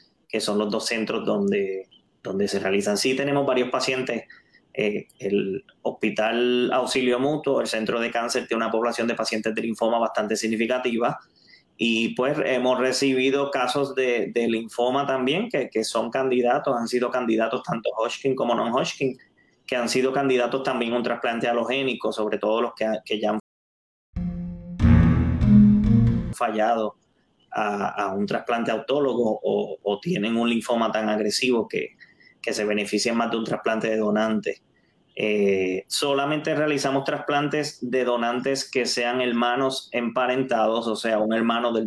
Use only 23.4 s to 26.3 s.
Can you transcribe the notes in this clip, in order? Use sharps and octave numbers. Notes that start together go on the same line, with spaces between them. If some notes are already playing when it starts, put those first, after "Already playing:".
F3
A#1 E2
C2 B2
B2 G#3
A#2 A#3
F3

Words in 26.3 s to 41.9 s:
fallado a, un trasplante autólogo o, tienen un linfoma tan agresivo que, se benefician más de un trasplante de donante. Eh, solamente realizamos trasplantes de donantes que sean hermanos emparentados, o sea, un hermano del